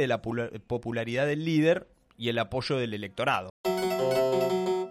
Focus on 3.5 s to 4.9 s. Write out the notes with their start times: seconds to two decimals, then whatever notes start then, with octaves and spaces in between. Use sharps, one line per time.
3.65 F#3 E5
3.78 F#3 F#5
3.90 E5
3.99 C3
4.11 F#5
4.15 C3 E5
4.33 F#3
4.41 E5
4.50 F#3
4.66 F#3